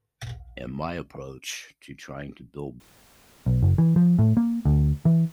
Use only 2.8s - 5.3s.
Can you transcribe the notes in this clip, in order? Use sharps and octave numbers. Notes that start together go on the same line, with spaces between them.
B1
F#1
E3
F3
A2
A#3
D2
E3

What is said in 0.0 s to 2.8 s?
and my approach to trying to build